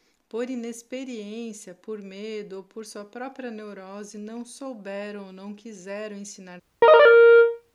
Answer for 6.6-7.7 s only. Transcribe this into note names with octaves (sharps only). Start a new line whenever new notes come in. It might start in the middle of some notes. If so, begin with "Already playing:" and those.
A#4
D#5
A#4
D5
A#4